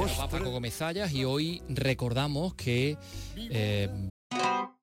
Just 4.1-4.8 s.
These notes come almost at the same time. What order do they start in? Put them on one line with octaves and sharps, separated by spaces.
B3 F#4 C5 G3